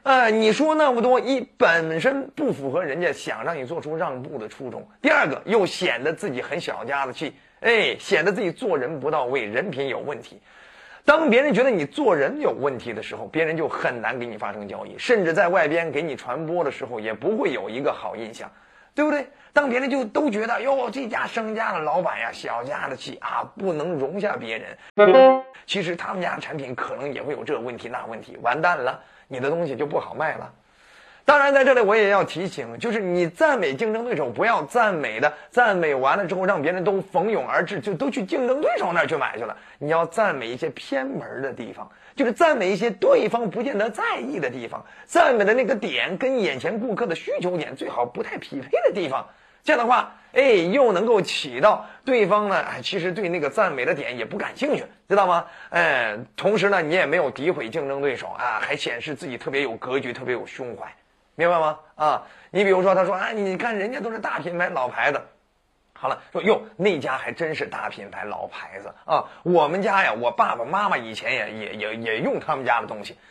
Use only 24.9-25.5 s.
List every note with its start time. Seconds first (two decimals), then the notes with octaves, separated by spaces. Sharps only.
24.99 G#3
25.06 F#3
25.13 C4